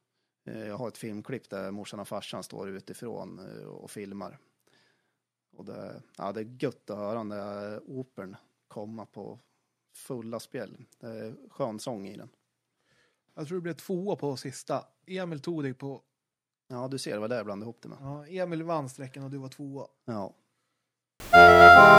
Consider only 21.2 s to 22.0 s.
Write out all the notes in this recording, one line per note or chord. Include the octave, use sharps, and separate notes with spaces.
F2 F5
E5
F5
C3 E3 G#3 C4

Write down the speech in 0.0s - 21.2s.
Eh, Jag har ett filmklipp där morsan och farsan står utifrån eh, och filmar. Och det, ja, det är gött att höra den där opern komma på fulla spjäll. Det är skön sång i den. Jag tror du blev tvåa på sista. Emil tog dig på... Ja, du ser, det var där jag blandade ihop det med. Ja, Emil vann sträckan och du var tvåa. Ja,